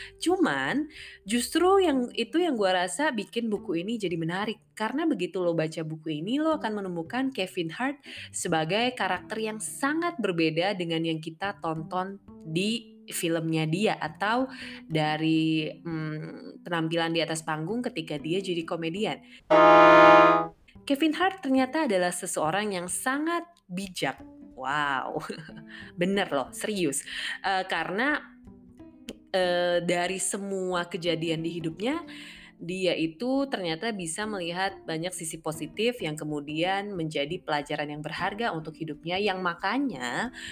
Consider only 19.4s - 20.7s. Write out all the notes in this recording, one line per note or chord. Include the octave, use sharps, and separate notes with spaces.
E3 D#4 F4 G#4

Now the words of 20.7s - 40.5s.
Kevin Hart ternyata adalah seseorang yang sangat bijak. Wow, bener loh, serius. Uh, karena uh, dari semua kejadian di hidupnya, dia itu ternyata bisa melihat banyak sisi positif yang kemudian menjadi pelajaran yang berharga untuk hidupnya yang makanya